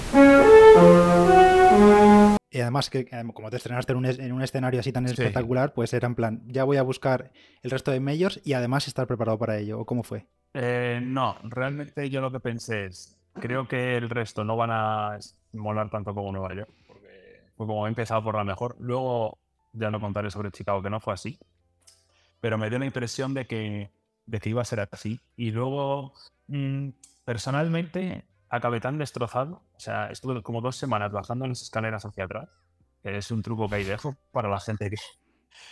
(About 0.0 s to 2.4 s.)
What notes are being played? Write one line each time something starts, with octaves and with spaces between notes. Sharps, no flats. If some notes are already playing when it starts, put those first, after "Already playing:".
C#4
A4
F3
F#4
G#3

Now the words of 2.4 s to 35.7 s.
Y además que como te estrenaste en un, en un escenario así tan espectacular, pues era en plan, ya voy a buscar el resto de majors y además estar preparado para ello. ¿O cómo fue? Eh, no, realmente yo lo que pensé es, creo que el resto no van a molar tanto como Nueva York, porque fue como he empezado por la mejor. Luego ya no contaré sobre Chicago, que no fue así, pero me dio la impresión de que, de que iba a ser así. Y luego Mm, personalmente, acabé tan destrozado. O sea, estuve como dos semanas bajando las escaleras hacia atrás. es un truco que ahí dejo para la gente que.